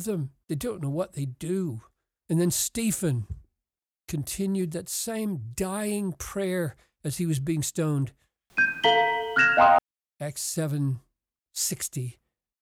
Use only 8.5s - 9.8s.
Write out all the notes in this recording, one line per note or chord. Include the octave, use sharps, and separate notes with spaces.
G6 D#7
A4 F5 A#5 B6 F#7 G7
F6 F#6 G#6 A#6 E7 F7
D#5 F5 G5 A#5 C6 D#6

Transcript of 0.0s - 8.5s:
them. They don't know what they do. And then Stephen, continued that same dying prayer as he was being stoned.